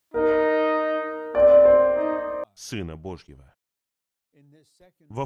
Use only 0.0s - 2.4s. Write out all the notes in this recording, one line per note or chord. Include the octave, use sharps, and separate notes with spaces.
D#4 A#4
C4 D5
C5
D#4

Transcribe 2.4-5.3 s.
Сына Божьего. Во